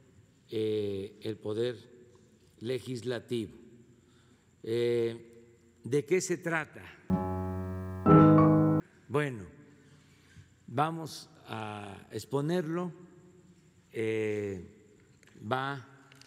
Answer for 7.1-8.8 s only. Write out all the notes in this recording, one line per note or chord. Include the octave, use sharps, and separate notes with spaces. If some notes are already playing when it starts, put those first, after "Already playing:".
Already playing: F#2
G#2 D#3 G#3 B3 E6
C#6